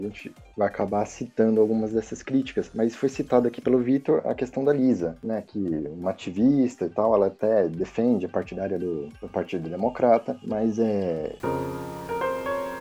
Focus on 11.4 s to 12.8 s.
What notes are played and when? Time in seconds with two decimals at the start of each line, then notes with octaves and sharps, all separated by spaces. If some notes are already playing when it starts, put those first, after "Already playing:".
11.43 F2 C#3 F3 A#4
12.09 A#4
12.21 C5
12.46 C#5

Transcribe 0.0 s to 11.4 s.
A gente vai acabar citando algumas dessas críticas, mas foi citado aqui pelo Vitor a questão da Lisa, né? Que uma ativista e tal, ela até defende a partidária do, do Partido Democrata, mas é,